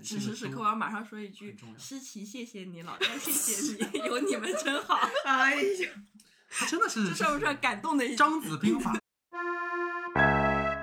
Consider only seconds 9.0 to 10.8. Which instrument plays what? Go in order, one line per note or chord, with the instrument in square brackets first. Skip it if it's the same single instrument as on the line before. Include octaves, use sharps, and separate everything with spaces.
[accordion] F4
[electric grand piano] C#2 G#6 [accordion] E5